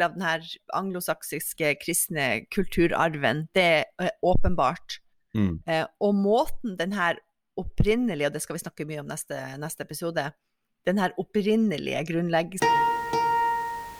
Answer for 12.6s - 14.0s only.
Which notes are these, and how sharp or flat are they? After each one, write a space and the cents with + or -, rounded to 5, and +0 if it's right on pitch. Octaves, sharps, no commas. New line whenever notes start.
A#4 +5
A#4 +0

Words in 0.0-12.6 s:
av den her anglosaksiske kristne kulturarven. Det er åpenbart. Mm. og måten den her opprinnelige, og det skal vi snakke mye om neste, neste episode, den her opprinnelige